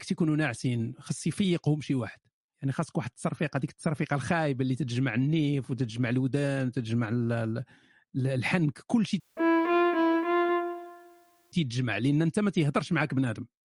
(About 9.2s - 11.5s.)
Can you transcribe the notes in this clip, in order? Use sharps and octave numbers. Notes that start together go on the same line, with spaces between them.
E4
F4
E4
F4